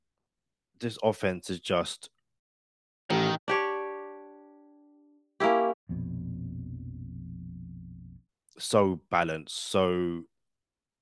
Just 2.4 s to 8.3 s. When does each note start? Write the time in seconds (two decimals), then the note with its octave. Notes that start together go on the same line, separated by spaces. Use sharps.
3.10 A1 D#3
3.48 D4 G4 C#5
5.40 A#3 C#4 E4 G4
5.89 A#1 F2 B2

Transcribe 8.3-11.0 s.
so balanced, so